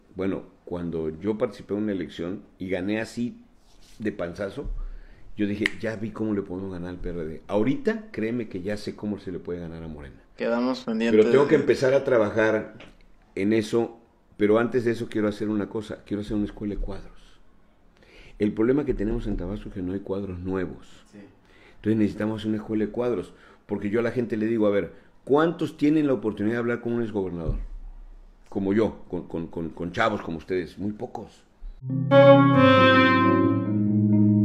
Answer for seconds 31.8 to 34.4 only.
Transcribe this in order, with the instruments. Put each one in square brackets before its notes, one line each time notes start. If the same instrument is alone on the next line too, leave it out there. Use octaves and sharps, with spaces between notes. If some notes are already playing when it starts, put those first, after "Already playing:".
Already playing: [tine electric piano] C3
E3 C4
[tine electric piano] C3 [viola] C#4
[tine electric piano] E3 C4
[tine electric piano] G#2 [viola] C4
[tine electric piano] F#3 C#4 E4
G#2
F#3 C#4 E4
A2
G#3 D#4
A2
G#3 D#4